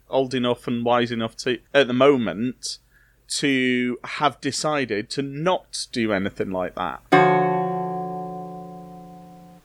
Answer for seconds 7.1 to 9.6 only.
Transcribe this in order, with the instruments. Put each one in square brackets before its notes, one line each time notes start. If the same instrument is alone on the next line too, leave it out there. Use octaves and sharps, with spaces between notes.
[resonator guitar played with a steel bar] D3 F3 F#4 C#5